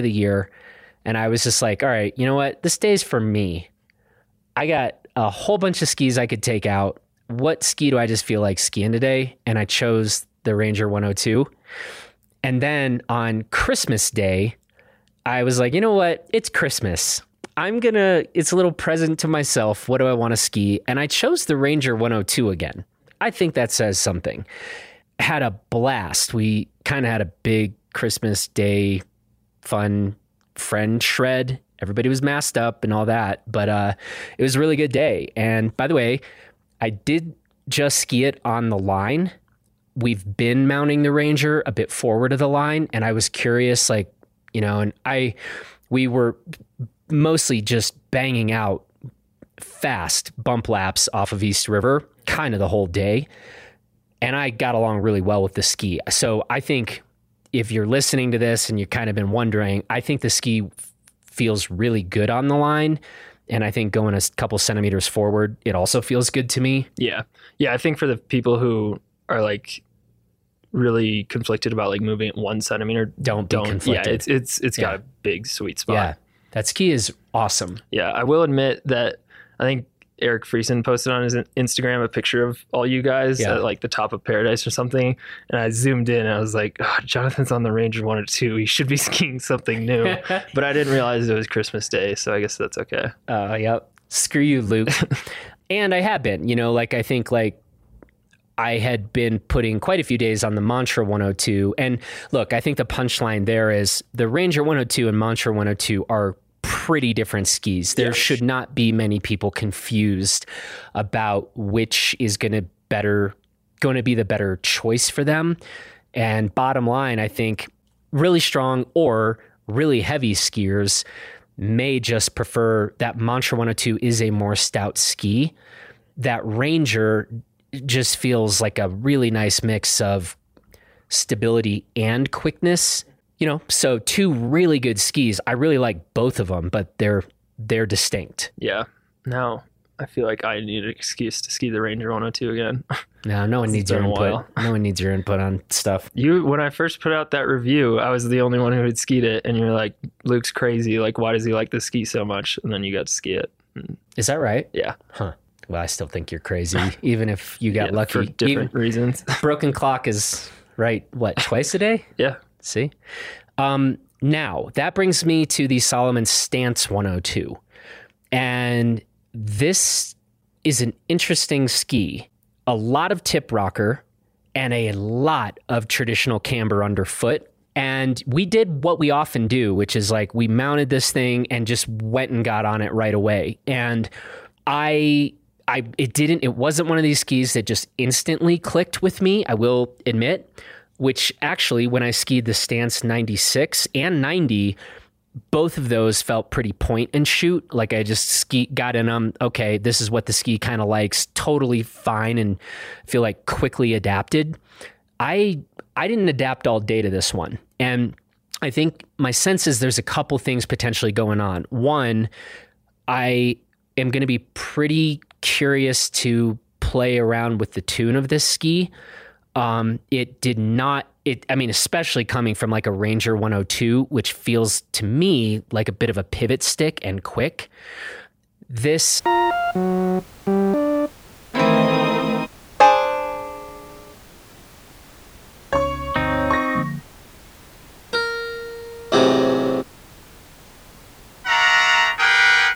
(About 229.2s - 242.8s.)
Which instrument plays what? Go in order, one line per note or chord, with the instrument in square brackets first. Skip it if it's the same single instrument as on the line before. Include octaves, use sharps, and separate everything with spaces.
[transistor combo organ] F4 A#5
F5
F#3
G3
D4
[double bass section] D#3 A3 [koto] E3 E4 [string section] C4 A#4 D#6
[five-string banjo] D4 G#4 C5
[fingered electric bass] C#2 C4 D4 [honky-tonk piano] C#5 C#6
[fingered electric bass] G1 D2 [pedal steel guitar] C4 D#4
[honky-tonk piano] C#6 A#6
[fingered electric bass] D3 F3 A#3
[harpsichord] A#4
A1 G#2 C3 F#3
[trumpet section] A3 D4 F#5 A#5
G4 G#4 A#4 B4 F#5 G5